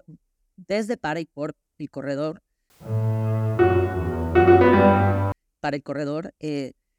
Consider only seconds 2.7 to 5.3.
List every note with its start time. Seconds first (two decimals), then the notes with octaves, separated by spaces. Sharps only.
2.83 A2
3.59 F#2 F#4
3.97 E2
4.35 F#2 F#4
4.48 F#4
4.61 B3
4.73 G2 G3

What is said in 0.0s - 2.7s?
desde para y por el corredor,